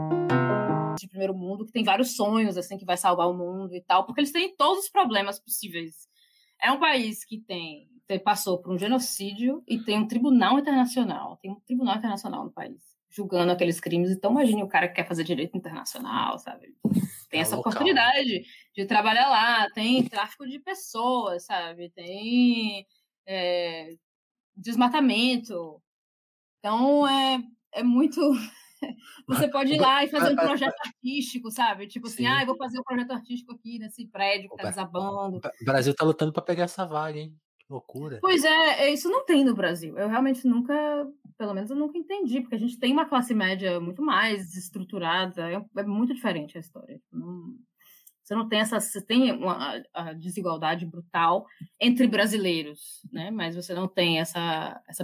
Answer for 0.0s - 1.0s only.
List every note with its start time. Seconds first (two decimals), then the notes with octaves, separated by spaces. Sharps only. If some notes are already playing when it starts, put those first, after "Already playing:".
Already playing: D#3
0.11 F4
0.29 C3 B3
0.49 G#3
0.68 D#3